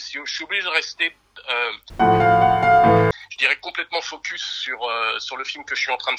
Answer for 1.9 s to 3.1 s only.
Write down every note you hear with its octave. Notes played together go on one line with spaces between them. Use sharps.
A2 F3 F#5
F5
F#5
F5
A2 E3